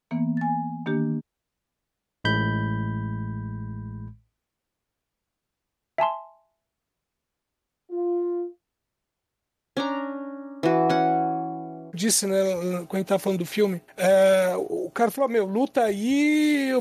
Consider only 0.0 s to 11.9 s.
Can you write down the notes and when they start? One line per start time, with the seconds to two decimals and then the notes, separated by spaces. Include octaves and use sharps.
0.11 E3 A#3 B3
0.37 G#5 A6
0.86 D#3 A#3 D4 G4
2.24 A1 A2 G#3 B5 G6
5.98 E5 G#5 A5 C6
7.91 F4
9.77 C#4 D4 A#5
10.63 E3 F#4
10.89 C#4 F#5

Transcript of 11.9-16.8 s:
disse, né, quando a gente tava falando do filme, é, o cara falou, meu, luta aí, eu